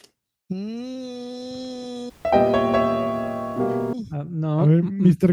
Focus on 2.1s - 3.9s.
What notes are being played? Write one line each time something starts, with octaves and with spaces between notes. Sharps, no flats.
E5
A#2 G3 B3 D#5 G5
C#5 E5
C#5 E5
B2 G3 A#3